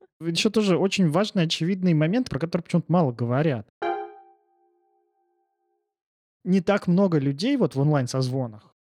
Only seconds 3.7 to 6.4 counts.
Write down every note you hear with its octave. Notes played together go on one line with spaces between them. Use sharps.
F4 G#4 G5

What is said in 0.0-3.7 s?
Еще тоже очень важный, очевидный момент, про который почему-то мало говорят.